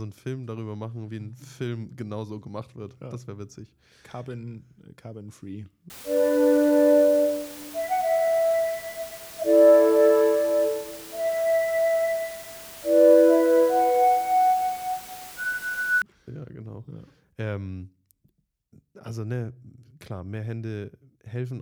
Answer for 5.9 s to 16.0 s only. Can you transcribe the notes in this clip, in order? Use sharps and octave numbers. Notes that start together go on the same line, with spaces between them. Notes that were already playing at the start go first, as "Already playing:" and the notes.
D4 B4 D5
E5
F#5
E5
E5
E4 A4 D5
E5
E4 B4 D5
E5
F#5
F#6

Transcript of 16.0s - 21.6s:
Ja, genau. Ja. Ähm, also, ne, klar, mehr Hände, helfen